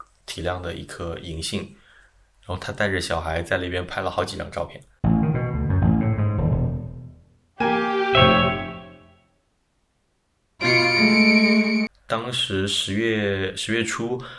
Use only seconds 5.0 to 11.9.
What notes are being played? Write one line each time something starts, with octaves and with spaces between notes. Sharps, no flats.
A1
D#3
B2
D2
F#2
A1
A2
G#2
D#1
E1
A#3 G4 G#5
F1 C5 C#5 E5
B2 F4 C#7 D7
G#3 A3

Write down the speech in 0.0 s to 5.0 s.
体量的一棵银杏。然后他带着小孩在那边拍了好几张照片。